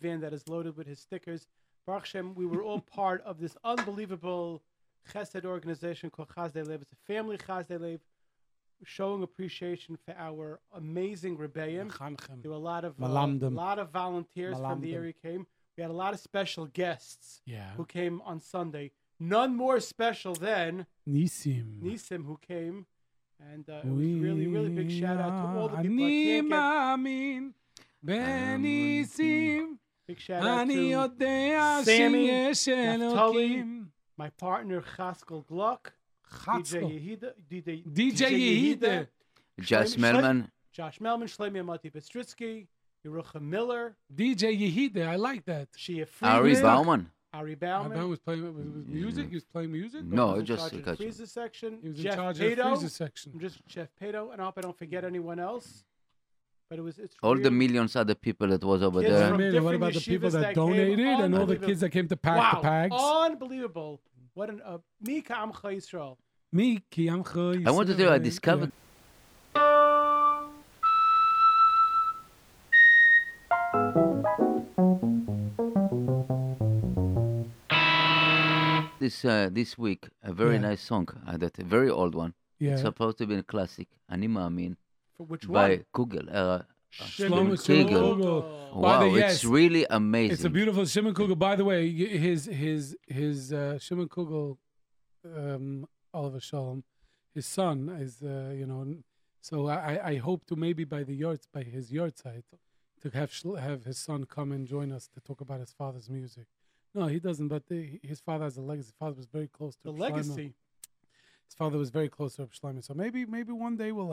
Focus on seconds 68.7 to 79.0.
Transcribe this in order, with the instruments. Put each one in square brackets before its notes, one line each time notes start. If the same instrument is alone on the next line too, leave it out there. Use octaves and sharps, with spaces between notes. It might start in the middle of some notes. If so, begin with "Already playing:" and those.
[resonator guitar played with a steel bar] D4 [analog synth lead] D6
[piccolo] E6
A#6
[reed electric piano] F5 A#5 C6
G#2 B3 G#4 F5 E6
C#2 E3 F#3 G4 E5
A2 C#4
D#5 G#5 B5
A3 A#3 C4 D#4 F#4 G4
[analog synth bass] F#3
A#2
G#2
A#3
G3
B2
C3
C3
A2
B1
F#2
A#2
[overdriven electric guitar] D#3 E4